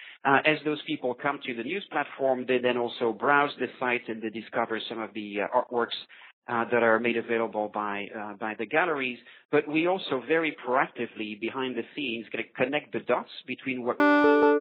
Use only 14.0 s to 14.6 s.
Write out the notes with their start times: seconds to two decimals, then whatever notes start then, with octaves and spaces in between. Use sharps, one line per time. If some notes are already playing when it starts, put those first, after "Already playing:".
Already playing: D4 G4
14.24 A4
14.42 A4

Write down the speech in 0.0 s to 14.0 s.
Uh, as those people come to the news platform, they then also browse the site and they discover some of the uh, artworks uh, that are made available by uh, by the galleries. But we also very proactively behind the scenes going to connect the dots between what